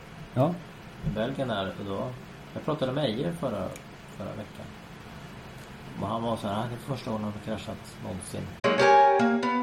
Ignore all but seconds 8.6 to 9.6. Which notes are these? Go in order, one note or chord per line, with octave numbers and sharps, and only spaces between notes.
F#3 G#3 A#3 D#4
C#4 G4 A#4 G#5
A#3
B3